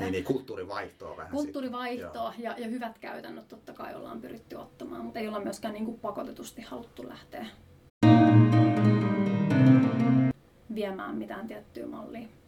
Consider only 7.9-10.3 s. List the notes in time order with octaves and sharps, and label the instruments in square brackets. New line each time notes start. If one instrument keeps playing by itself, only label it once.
[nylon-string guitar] A#2 D#4
G#3
A#2 D#4
G#3
D#4
G3
D#3
C3 D4
C4
C3
A#3
C3 A#3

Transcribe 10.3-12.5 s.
viemään mitään tiettyä mallia.